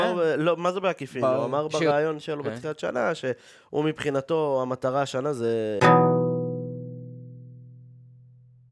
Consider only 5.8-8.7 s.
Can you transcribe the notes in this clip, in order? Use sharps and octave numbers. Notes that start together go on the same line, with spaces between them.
B2 E3 F#3 B3 D#4